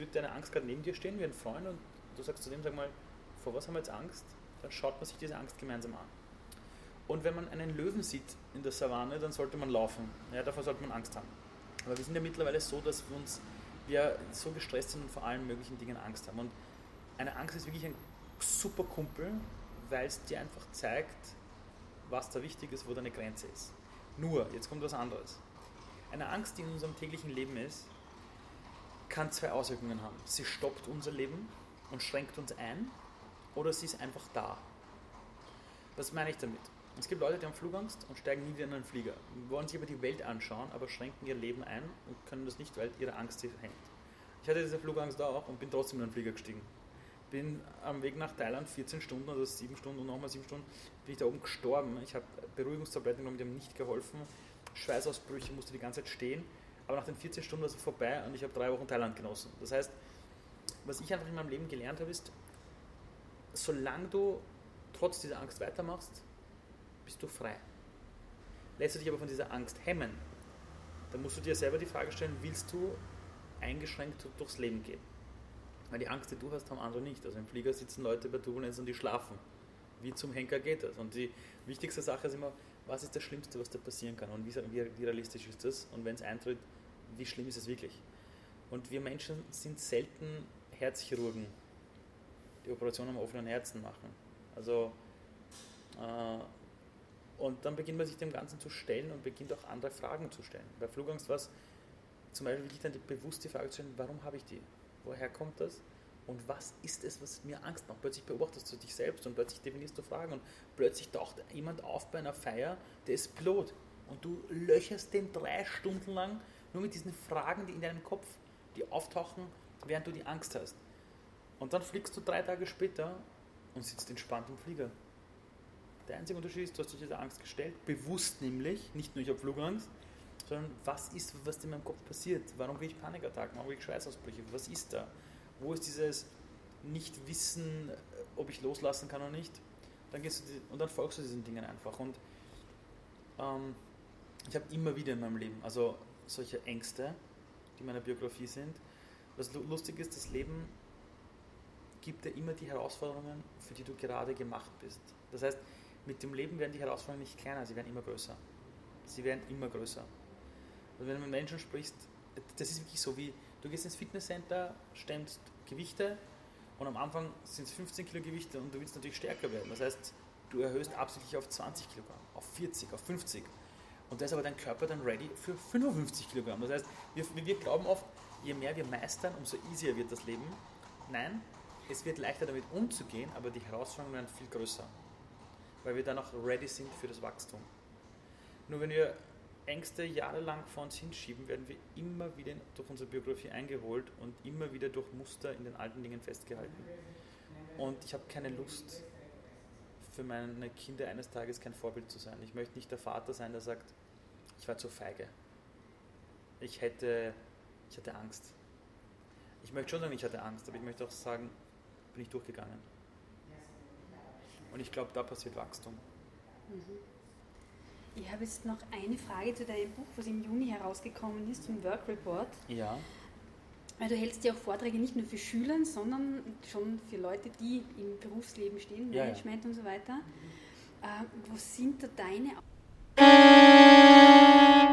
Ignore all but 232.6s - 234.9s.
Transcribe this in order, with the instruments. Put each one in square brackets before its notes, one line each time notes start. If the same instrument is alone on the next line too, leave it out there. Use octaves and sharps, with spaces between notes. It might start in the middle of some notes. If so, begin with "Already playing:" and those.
[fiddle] C#4 D4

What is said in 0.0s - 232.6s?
würde deine Angst gerade neben dir stehen wie ein Freund und du sagst zu dem, sag mal, vor was haben wir jetzt Angst? Dann schaut man sich diese Angst gemeinsam an. Und wenn man einen Löwen sieht in der Savanne, dann sollte man laufen. Ja, davor sollte man Angst haben. Aber wir sind ja mittlerweile so, dass wir uns wir so gestresst sind und vor allen möglichen Dingen Angst haben. Und eine Angst ist wirklich ein super Kumpel, weil es dir einfach zeigt, was da wichtig ist, wo deine Grenze ist. Nur, jetzt kommt was anderes. Eine Angst, die in unserem täglichen Leben ist, kann zwei Auswirkungen haben. Sie stoppt unser Leben und schränkt uns ein oder sie ist einfach da. Was meine ich damit? Es gibt Leute, die haben Flugangst und steigen nie wieder in einen Flieger, wollen sich aber die Welt anschauen, aber schränken ihr Leben ein und können das nicht, weil ihre Angst sie hängt. Ich hatte diese Flugangst auch und bin trotzdem in einen Flieger gestiegen. Bin am Weg nach Thailand 14 Stunden oder 7 Stunden und nochmal 7 Stunden, bin ich da oben gestorben. Ich habe Beruhigungstabletten genommen, die haben nicht geholfen. Schweißausbrüche, musste die ganze Zeit stehen. Aber nach den 14 Stunden war es vorbei und ich habe drei Wochen Thailand genossen. Das heißt, was ich einfach in meinem Leben gelernt habe, ist, solange du trotz dieser Angst weitermachst, bist du frei. Lässt du dich aber von dieser Angst hemmen, dann musst du dir selber die Frage stellen, willst du eingeschränkt durchs Leben gehen? Weil die Angst, die du hast, haben andere nicht. Also im Flieger sitzen Leute bei Turbulenz und die schlafen. Wie zum Henker geht das? Und die wichtigste Sache ist immer, was ist das Schlimmste, was da passieren kann? Und wie, wie realistisch ist das? Und wenn es eintritt, wie schlimm ist es wirklich? Und wir Menschen sind selten Herzchirurgen, die Operationen am offenen Herzen machen. Also äh, und dann beginnt man sich dem Ganzen zu stellen und beginnt auch andere Fragen zu stellen. Bei Flugangst war es zum Beispiel wirklich dann die bewusste Frage zu stellen, warum habe ich die? Woher kommt das? Und was ist es, was mir Angst macht? Plötzlich beobachtest du dich selbst und plötzlich definierst du Fragen und plötzlich taucht jemand auf bei einer Feier, der ist Pilot und du löcherst den drei Stunden lang nur mit diesen Fragen, die in deinem Kopf, die auftauchen, während du die Angst hast. Und dann fliegst du drei Tage später und sitzt entspannt im Flieger. Der einzige Unterschied ist, du hast dich dieser Angst gestellt, bewusst nämlich, nicht nur ich habe Flugangst, sondern was ist, was in meinem Kopf passiert? Warum kriege ich Panikattacken? Warum kriege ich Schweißausbrüche? Was ist da? Wo ist dieses Nicht-Wissen, ob ich loslassen kann oder nicht? Dann gehst du und dann folgst du diesen Dingen einfach. Und ähm, ich habe immer wieder in meinem Leben, also solche Ängste, die in meiner Biografie sind. Was lustig ist, das Leben gibt dir immer die Herausforderungen, für die du gerade gemacht bist. Das heißt, mit dem Leben werden die Herausforderungen nicht kleiner, sie werden immer größer. Sie werden immer größer. Und wenn du mit Menschen sprichst, das ist wirklich so wie, du gehst ins Fitnesscenter, stemmst Gewichte und am Anfang sind es 15 Kilo Gewichte und du willst natürlich stärker werden. Das heißt, du erhöhst absichtlich auf 20 Kilogramm, auf 40, auf 50. Und da ist aber dein Körper dann ready für 55 Kilogramm. Das heißt, wir, wir glauben oft, je mehr wir meistern, umso easier wird das Leben. Nein, es wird leichter damit umzugehen, aber die Herausforderungen werden viel größer, weil wir dann auch ready sind für das Wachstum. Nur wenn wir Ängste jahrelang vor uns hinschieben, werden wir immer wieder durch unsere Biografie eingeholt und immer wieder durch Muster in den alten Dingen festgehalten. Und ich habe keine Lust, für meine Kinder eines Tages kein Vorbild zu sein. Ich möchte nicht der Vater sein, der sagt, ich war zu feige. Ich hätte, ich hatte Angst. Ich möchte schon sagen, ich hatte Angst, aber ich möchte auch sagen, bin ich durchgegangen. Und ich glaube, da passiert Wachstum. Mhm. Ich habe jetzt noch eine Frage zu deinem Buch, was im Juni herausgekommen ist, zum Work Report. Ja. Weil du hältst ja auch Vorträge nicht nur für Schüler, sondern schon für Leute, die im Berufsleben stehen, Management ja, ja. und so weiter. Äh, was sind da deine